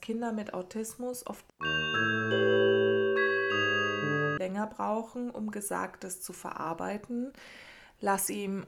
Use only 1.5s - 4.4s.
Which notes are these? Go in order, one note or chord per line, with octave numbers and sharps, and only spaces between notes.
D#2 C#6 G6 F7
A2 E6 G#6
G4 B4 C#5 F#7
C#6 G#6 B6
G#2 D#6 F7
D3